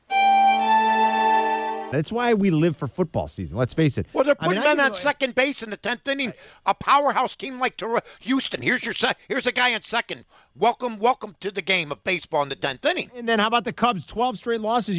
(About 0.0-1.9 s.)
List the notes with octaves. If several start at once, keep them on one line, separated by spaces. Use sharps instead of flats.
A3 D#4 G4 G5
A5